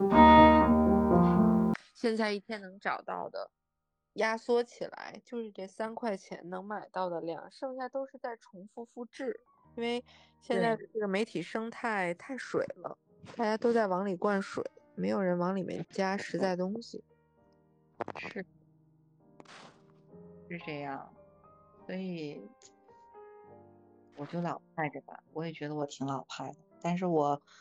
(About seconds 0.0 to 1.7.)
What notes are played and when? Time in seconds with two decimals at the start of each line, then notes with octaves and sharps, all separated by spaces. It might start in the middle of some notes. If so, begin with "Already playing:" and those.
Already playing: G3
0.12 D#2 D#4
0.37 D#3
0.61 D#2
0.86 G3
1.11 F3
1.36 A3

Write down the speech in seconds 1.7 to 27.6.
现在一天能找到的，压缩起来就是这三块钱能买到的量，剩下都是在重复复制。因为现在这个媒体生态太水了，大家都在往里灌水，没有人往里面加实在东西。是，是这样，所以我就老派着吧，我也觉得我挺老派的，但是我。